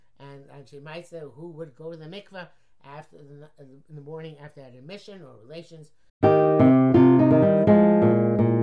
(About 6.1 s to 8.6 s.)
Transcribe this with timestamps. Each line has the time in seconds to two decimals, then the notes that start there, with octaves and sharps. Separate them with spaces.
6.23 D#3 G4
6.59 C3
6.94 C3 F4
7.19 D#4
7.31 D#3
7.42 G3
7.67 F3 G#3
8.02 A#2
8.39 A#2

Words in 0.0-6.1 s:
and and shemaisa who would go to the mikveh after the, in the morning after had or relations